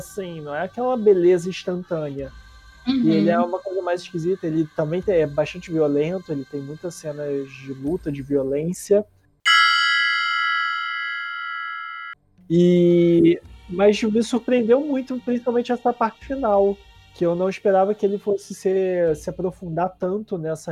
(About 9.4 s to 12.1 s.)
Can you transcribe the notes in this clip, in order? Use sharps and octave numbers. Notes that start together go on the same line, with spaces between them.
E6 F6 G#6 B6 C7 F#7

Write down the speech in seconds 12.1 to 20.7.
E mas me surpreendeu muito, principalmente essa parte final, que eu não esperava que ele fosse se, se aprofundar tanto nessa